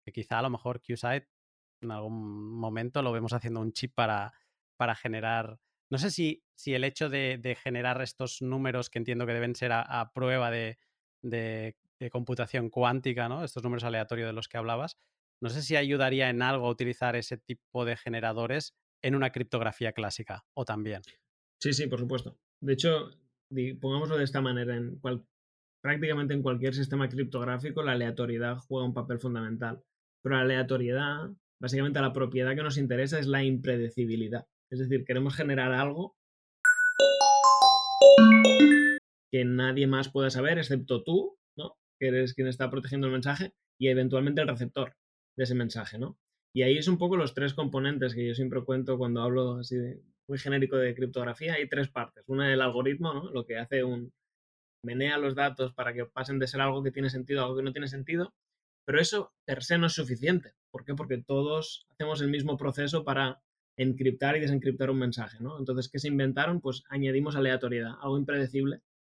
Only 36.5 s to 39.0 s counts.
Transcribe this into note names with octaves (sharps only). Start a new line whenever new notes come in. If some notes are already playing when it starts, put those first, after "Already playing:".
F#6
C#5
G#5
C6
G5
C#5
A3
C#7
C5
D4
A6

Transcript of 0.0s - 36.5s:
quizá a lo mejor QSite en algún momento lo vemos haciendo un chip para, para generar. No sé si, si el hecho de, generar estos números que entiendo que deben ser a, prueba de, de, computación cuántica, ¿no? Estos números aleatorios de los que hablabas. No sé si ayudaría en algo a utilizar ese tipo de generadores en una criptografía clásica o también. Sí, sí, por supuesto. De hecho, pongámoslo de esta manera, en cual, prácticamente en cualquier sistema criptográfico la aleatoriedad juega un papel fundamental. Pero la aleatoriedad, básicamente la propiedad que nos interesa es la impredecibilidad. Es decir, queremos generar algo